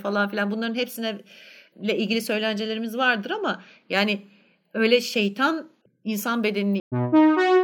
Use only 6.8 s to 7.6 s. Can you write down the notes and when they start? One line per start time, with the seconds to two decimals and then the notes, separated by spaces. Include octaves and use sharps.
6.92 B2
7.12 D#4
7.36 F#4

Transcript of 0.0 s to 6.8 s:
falan filan. Bunların hepsine ile ilgili söylencelerimiz vardır ama yani öyle şeytan insan bedenini